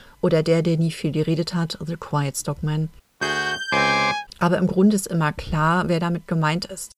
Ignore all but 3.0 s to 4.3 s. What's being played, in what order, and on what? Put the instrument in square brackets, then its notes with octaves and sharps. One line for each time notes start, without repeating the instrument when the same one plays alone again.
[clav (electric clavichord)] D2 G#4 [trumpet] F#4 [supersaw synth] G6
[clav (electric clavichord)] C#2 C4 [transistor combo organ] C5 D6 [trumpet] G#5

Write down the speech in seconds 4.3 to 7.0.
Aber im Grunde ist immer klar, wer damit gemeint ist.